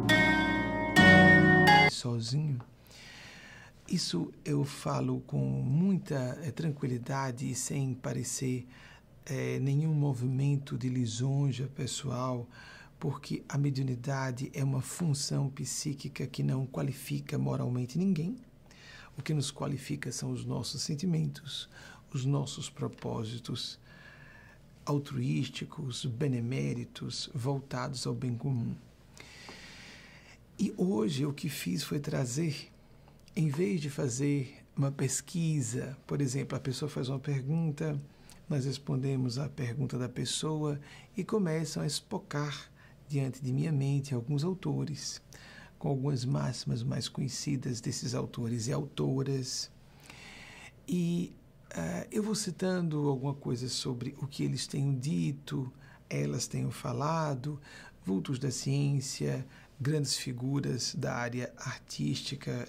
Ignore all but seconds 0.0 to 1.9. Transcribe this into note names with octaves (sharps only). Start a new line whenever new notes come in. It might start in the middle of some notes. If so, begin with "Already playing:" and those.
Already playing: A#1 G#2 F#3 C#4
D#4
G#1 F#2 D#3 F#4
G#4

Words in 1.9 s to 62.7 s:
sozinho. Isso eu falo com muita é, tranquilidade e sem parecer é, nenhum movimento de lisonja pessoal, porque a mediunidade é uma função psíquica que não qualifica moralmente ninguém o que nos qualifica são os nossos sentimentos, os nossos propósitos altruísticos, beneméritos, voltados ao bem comum. E hoje o que fiz foi trazer, em vez de fazer uma pesquisa, por exemplo, a pessoa faz uma pergunta, nós respondemos a pergunta da pessoa e começam a espocar diante de minha mente alguns autores com algumas máximas mais conhecidas desses autores e autoras. E uh, eu vou citando alguma coisa sobre o que eles tenham dito, elas tenham falado, vultos da ciência, grandes figuras da área artística,